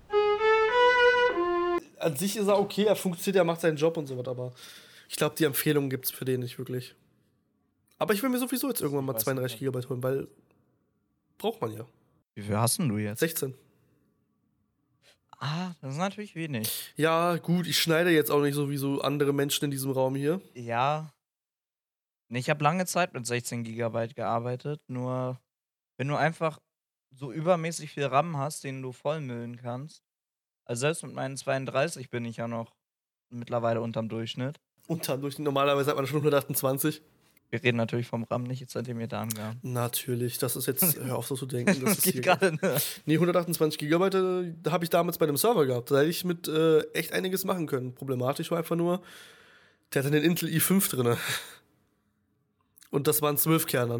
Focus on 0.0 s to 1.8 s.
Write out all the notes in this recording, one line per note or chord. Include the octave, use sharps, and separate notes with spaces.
G#4
A4
B4
F4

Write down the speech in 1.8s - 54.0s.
an sich ist er okay, er funktioniert, er macht seinen Job und so was, aber ich glaube, die Empfehlung gibt es für den nicht wirklich. Aber ich will mir sowieso jetzt irgendwann mal 32 GB holen, weil braucht man ja. Wie viel hast denn du jetzt? 16. Ah, das ist natürlich wenig. Ja, gut, ich schneide jetzt auch nicht so wie so andere Menschen in diesem Raum hier. Ja. Ich habe lange Zeit mit 16 Gigabyte gearbeitet, nur wenn du einfach so übermäßig viel RAM hast, den du vollmüllen kannst. Also selbst mit meinen 32 bin ich ja noch mittlerweile unterm Durchschnitt. Unterm Durchschnitt. Normalerweise hat man schon 128. Wir reden natürlich vom RAM, nicht Zentimeterangaben. Natürlich, das ist jetzt, hör auf so zu denken. Das, das geht gerade ne? Nee, 128 Gigabyte äh, habe ich damals bei einem Server gehabt. Da hätte ich mit äh, echt einiges machen können. Problematisch war einfach nur, der hatte den Intel i5 drin. Und das waren 12 Kerner.